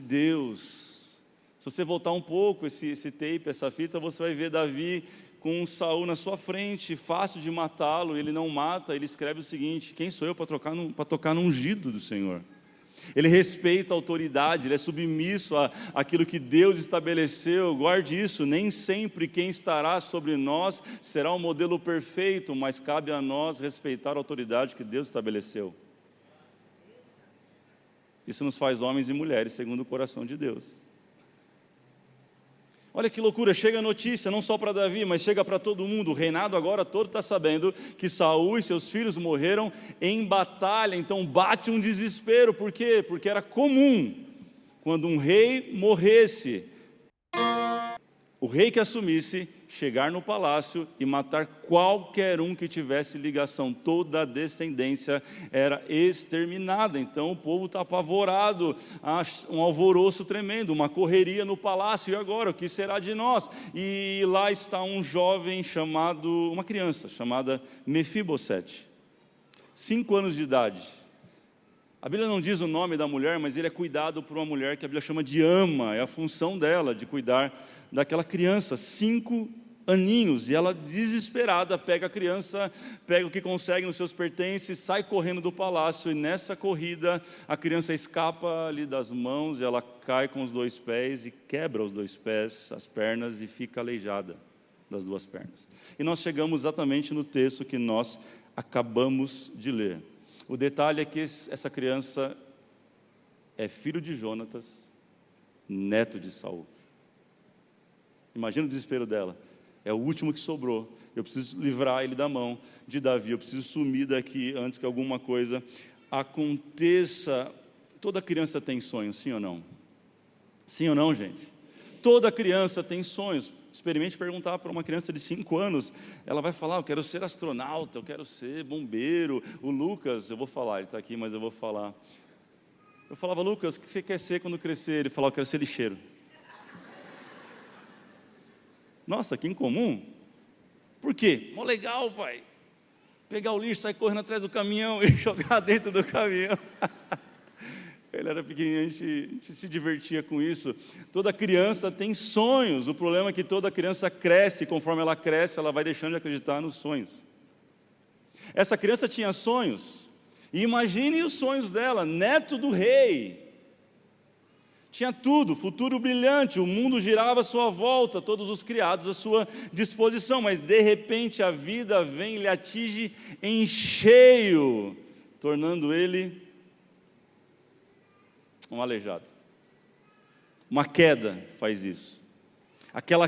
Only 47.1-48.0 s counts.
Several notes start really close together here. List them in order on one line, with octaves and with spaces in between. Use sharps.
F4 A#3 A#4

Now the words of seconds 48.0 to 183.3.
o rei que assumisse chegar no palácio e matar qualquer um que tivesse ligação, toda a descendência era exterminada. Então o povo está apavorado, um alvoroço tremendo, uma correria no palácio. E agora, o que será de nós? E lá está um jovem chamado, uma criança chamada Mefibosete, cinco anos de idade. A Bíblia não diz o nome da mulher, mas ele é cuidado por uma mulher que a Bíblia chama de ama, é a função dela de cuidar daquela criança, cinco aninhos, e ela desesperada pega a criança, pega o que consegue nos seus pertences, sai correndo do palácio, e nessa corrida a criança escapa ali das mãos, e ela cai com os dois pés e quebra os dois pés, as pernas e fica aleijada das duas pernas. E nós chegamos exatamente no texto que nós acabamos de ler. O detalhe é que essa criança é filho de Jonatas, neto de Saul. Imagina o desespero dela é o último que sobrou. Eu preciso livrar ele da mão de Davi. Eu preciso sumir daqui antes que alguma coisa aconteça. Toda criança tem sonhos, sim ou não? Sim ou não, gente? Toda criança tem sonhos. Experimente perguntar para uma criança de 5 anos. Ela vai falar: Eu quero ser astronauta, eu quero ser bombeiro. O Lucas, eu vou falar, ele está aqui, mas eu vou falar. Eu falava, Lucas, o que você quer ser quando crescer? Ele falava: Eu quero ser lixeiro. Nossa, que incomum. Por quê? Mó legal, pai. Pegar o lixo, sair correndo atrás do caminhão e jogar dentro do caminhão. Ele era pequenininho, a gente, a gente, se divertia com isso. Toda criança tem sonhos. O problema é que toda criança cresce, conforme ela cresce, ela vai deixando de acreditar nos sonhos. Essa criança tinha sonhos. E imagine os sonhos dela, neto do rei. Tinha tudo, futuro brilhante, o mundo girava à sua volta, todos os criados à sua disposição, mas de repente a vida vem e lhe atinge em cheio, tornando ele um aleijado. Uma queda faz isso. Aquela